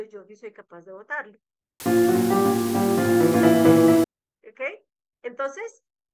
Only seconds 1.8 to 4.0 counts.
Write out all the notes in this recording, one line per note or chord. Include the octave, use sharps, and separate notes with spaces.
A#2 F3 F4
F#3 F#4
A#2
G3 G4
A#2
A#2 G3 G4
F3 F4
A#2
E3 E4
A#2 F4
E3 E4
A#2 E3 E4
E4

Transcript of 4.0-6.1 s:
¿Ok? Entonces,